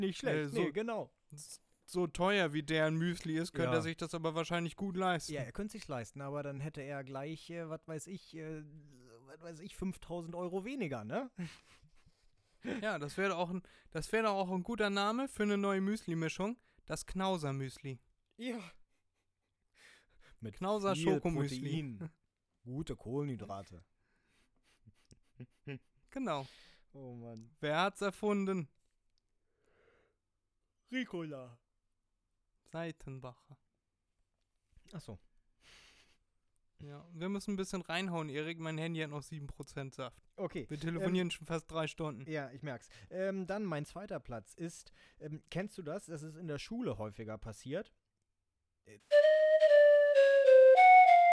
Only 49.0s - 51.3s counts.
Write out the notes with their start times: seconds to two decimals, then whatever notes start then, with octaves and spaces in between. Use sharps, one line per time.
49.11 D5
49.22 D#5
49.60 D#5
49.69 D5
50.14 C#5
50.45 C5
50.76 F#5
51.07 F5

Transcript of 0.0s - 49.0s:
nicht schlecht. Äh, so- nee, genau. So teuer wie deren Müsli ist, könnte Ja. er sich das aber wahrscheinlich gut leisten. Ja, er könnte sich leisten, aber dann hätte er gleich, äh, was weiß ich, äh, was weiß ich, 5000 Euro weniger, ne? Ja, das wäre auch ein, das wäre auch ein guter Name für eine neue Müsli-Mischung. Das Knauser-Müsli. Ja. Mit Knauser viel. Protein. Gute Kohlenhydrate. Genau. Oh Mann. Wer hat's erfunden? Ricola. Seitenbacher. Achso. Ja, wir müssen ein bisschen reinhauen, Erik. Mein Handy hat noch 7% Saft. Okay. Wir telefonieren schon fast drei Stunden. Ja, ich merk's. Ähm, dann mein zweiter Platz ist, ähm, kennst du das? Das ist in der Schule häufiger passiert. Äh,